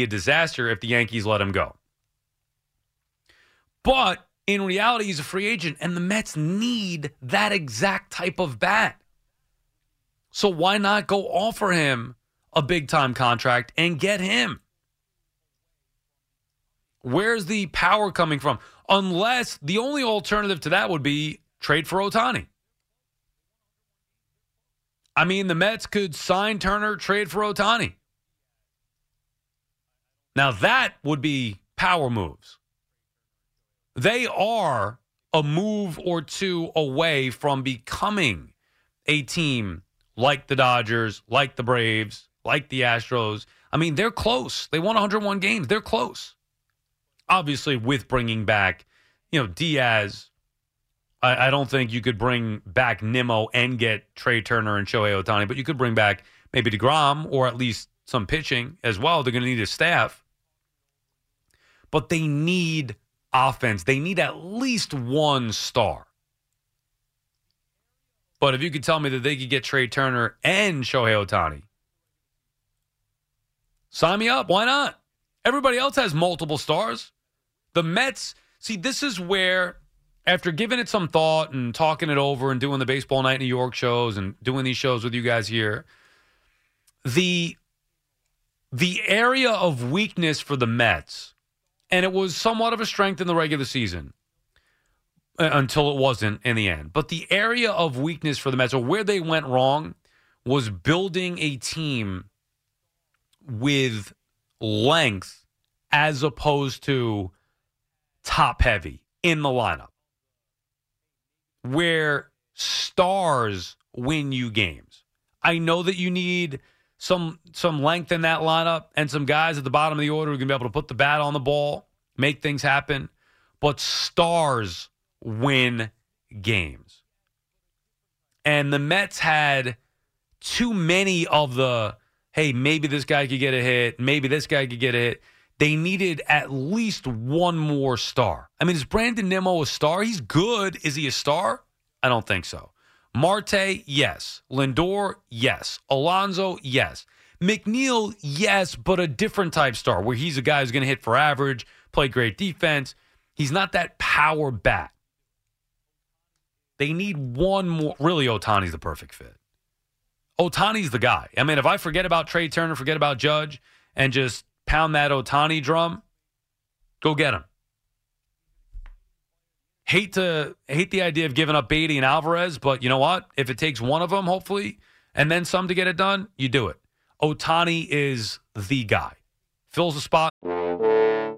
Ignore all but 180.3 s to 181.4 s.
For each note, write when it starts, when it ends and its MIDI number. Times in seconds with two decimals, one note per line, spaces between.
180.44 180.73 41
180.80 181.29 45
180.80 181.29 50
180.80 181.29 69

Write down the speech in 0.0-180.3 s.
a disaster if the Yankees let him go. But in reality, he's a free agent, and the Mets need that exact type of bat. So why not go offer him a big time contract and get him? Where's the power coming from? Unless the only alternative to that would be trade for Ohtani. I mean, the Mets could sign Turner, trade for Ohtani. Now that would be power moves. They are a move or two away from becoming a team like the Dodgers, like the Braves, like the Astros. I mean, they're close. They won 101 games. They're close. Obviously, with bringing back, you know, Diaz. I, I don't think you could bring back Nimmo and get Trea Turner and Shohei Ohtani, but you could bring back maybe DeGrom or at least some pitching as well. They're going to need a staff. But they need offense. They need at least one star. But if you could tell me that they could get Trea Turner and Shohei Ohtani, sign me up. Why not? Everybody else has multiple stars. The Mets, see, this is where, after giving it some thought and talking it over and doing the Baseball Night New York shows and doing these shows with you guys here, the the area of weakness for the Mets, and it was somewhat of a strength in the regular season Uh, until it wasn't in the end. But the area of weakness for the Mets, or where they went wrong, was building a team with length as opposed to top heavy in the lineup, where stars win you games. I know that you need some some length in that lineup and some guys at the bottom of the order who can be able to put the bat on the ball, make things happen. But stars win games. And the Mets had too many of the, hey, maybe this guy could get a hit, maybe this guy could get a hit. They needed at least one more star. I mean, is Brandon Nimmo a star? He's good. Is he a star? I don't think so. Marte, yes. Lindor, yes. Alonso, yes. McNeil, yes, but a different type star where he's a guy who's going to hit for average, play great defense. He's not that power bat. They need one more. Really, Ohtani's the perfect fit. Ohtani's the guy. I mean, if I forget about Trea Turner, forget about Judge, and just pound that Ohtani drum, go get him. Hate to hate the idea of giving up Baty and Alvarez, but you know what? If it takes one of them, hopefully, and then some to get it done, you do it. Ohtani is the guy. Fills a spot